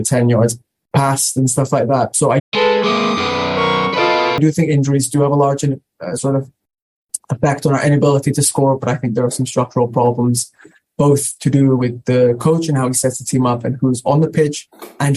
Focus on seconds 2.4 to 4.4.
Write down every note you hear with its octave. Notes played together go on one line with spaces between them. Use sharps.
G#3 A4 B4
G#3 A#3 D6 D#6
F#2 B3
A#4 C#6
F4 A4 B4 D#5